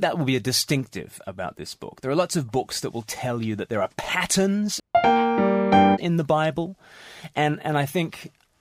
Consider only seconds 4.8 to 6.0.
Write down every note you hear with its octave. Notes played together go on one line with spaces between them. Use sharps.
F5
A#3 G5
G3
G2 G5